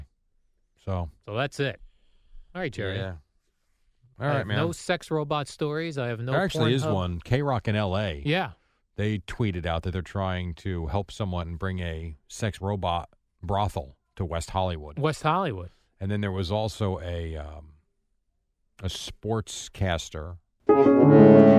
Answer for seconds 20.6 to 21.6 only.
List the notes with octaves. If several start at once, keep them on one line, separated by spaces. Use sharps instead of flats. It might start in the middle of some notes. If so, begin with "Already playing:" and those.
C#3 G#4
B2
C#4
B2
A2 D3
G#3
C#4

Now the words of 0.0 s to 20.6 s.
way. So So that's it. All right, Jerry. Yeah. All I have man. No sex robot stories. I have no. there actually is Pornhub. one. KROQ in L.A. Yeah. They tweeted out that they're trying to help someone bring a sex robot brothel to West Hollywood. West Hollywood. And then there was also a um, a sportscaster